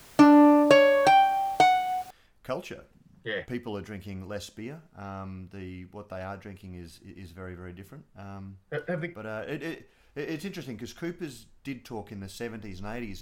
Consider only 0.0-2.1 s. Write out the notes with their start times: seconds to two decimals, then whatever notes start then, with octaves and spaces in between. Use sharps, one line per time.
0.19 D4
0.71 C#5
1.07 G5
1.60 F#5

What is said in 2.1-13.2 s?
culture. Yeah. People are drinking less beer. Um, the what they are drinking is is very very different. Um, but uh, it, it, it's interesting because Coopers did talk in the seventies and eighties